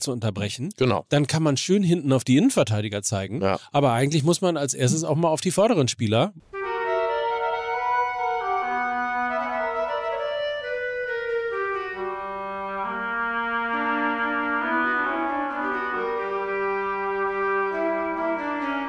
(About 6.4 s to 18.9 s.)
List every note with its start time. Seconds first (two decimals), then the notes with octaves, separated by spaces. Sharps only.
6.53 G4
6.63 F#4 A#4
6.86 E5
7.08 D5
7.29 F#5
7.41 E5
7.52 A#4 F#5
7.74 B4
7.97 B4
8.18 A#4
8.41 G4
8.63 B3
8.85 B3
9.08 B3
9.29 B3 E5
9.38 C#4 F#5
9.46 B3
9.51 E5
9.60 A#4
9.74 E5
9.80 B4
9.87 A#4 D5
10.01 E5
10.11 C#5
10.18 D5
10.63 B4
11.07 A#4
11.29 A#4
11.51 G4
11.74 F#4
11.95 G3
12.84 A#3
13.73 D4
14.17 D4
14.61 B3 E4
14.83 F#4
14.95 D4
15.05 C#4 E4
15.28 D4
15.50 B3 D4
15.63 G4
15.73 F#4
15.95 G3 A#4
16.16 G4
16.39 G3
17.27 G4
17.72 E4
18.16 A#3 E4
18.38 D4
18.61 C#4